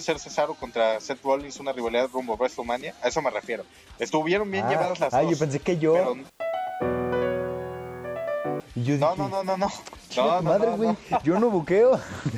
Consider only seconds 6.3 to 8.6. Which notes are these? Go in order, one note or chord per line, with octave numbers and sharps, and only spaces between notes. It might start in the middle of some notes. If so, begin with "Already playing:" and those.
E5
F#5
F#5
E2 B2 F#3 B3 D5
B4
C#5
D5
E5
D5
D3 B3 F#4